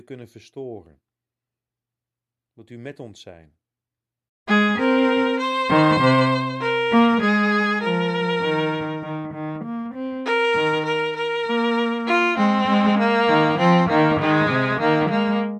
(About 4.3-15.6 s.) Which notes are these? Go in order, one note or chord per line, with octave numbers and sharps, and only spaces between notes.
G#3 G#4
C4 A#4
C5
D#3
C3
A#4
A#3
G#3 G#4
F3 A#4
D#3
D#3
D#3
A#3
C4
A#4
D#3
A#4
A#4
A#3
F4
G#3 C4
G#3
A#3
D#3
F3 C4
D#3 A#3
D#3 G#3
C3
D#3 A#3
G#3 A#3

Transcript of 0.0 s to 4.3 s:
kunnen verstoren. Wilt u met ons zijn?